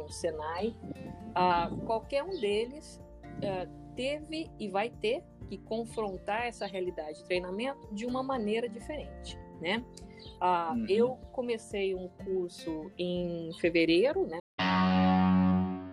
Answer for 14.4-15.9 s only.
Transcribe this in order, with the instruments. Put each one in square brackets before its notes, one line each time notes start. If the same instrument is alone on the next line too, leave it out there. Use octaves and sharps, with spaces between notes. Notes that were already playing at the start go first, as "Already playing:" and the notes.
[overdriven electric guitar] F#2